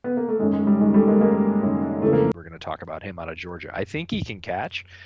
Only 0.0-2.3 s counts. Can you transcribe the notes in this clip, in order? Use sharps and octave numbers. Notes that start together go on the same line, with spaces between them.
B3
A#3
A3
F#2 D#3 G#3
G#3
G3
F#2 D#3 G#3
G3 A3
G#3 A#3
F#2 D#3 G#3 A#3
F#2 D#3
F2 C#3 E3 A3
A#3